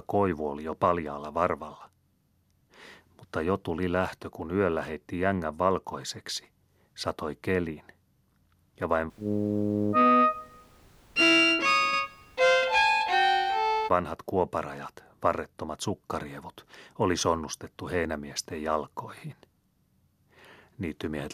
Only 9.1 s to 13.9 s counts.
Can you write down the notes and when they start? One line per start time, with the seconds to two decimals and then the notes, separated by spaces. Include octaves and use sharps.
9.20 G#2
9.95 B3 D#5
11.16 E4 F6
11.61 C#5 D#6
12.38 C5 F5
12.69 G#5 A5
13.09 F#4 G5
13.52 A4